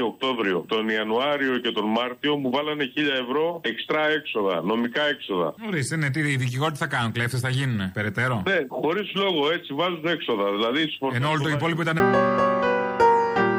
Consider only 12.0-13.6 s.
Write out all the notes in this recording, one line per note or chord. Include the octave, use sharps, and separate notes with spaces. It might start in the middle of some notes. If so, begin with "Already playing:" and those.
Already playing: B2 G3 G4
C#5
C#5
B4
A#4
A#2 G3 G4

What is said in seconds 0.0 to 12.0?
Οκτώβριο. Τον Ιανουάριο και τον Μάρτιο μου βάλανε 1000 ευρώ εξτρά έξοδα, νομικά έξοδα. Ορίστε, ναι, τι, οι δικηγόροι τι θα κάνουν, κλέφτες θα γίνουν. Περαιτέρω. Ναι, χωρίς λόγο έτσι βάζουν έξοδα. Δηλαδή, σου Ενώ όλο το υπόλοιπο ήταν